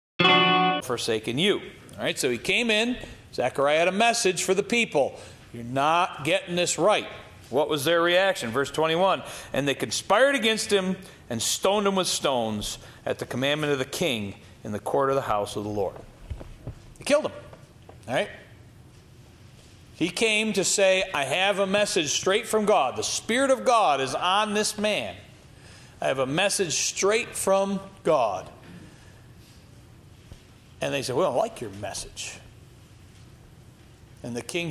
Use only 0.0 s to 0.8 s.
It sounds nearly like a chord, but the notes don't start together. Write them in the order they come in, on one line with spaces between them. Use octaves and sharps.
F3 F#4 D4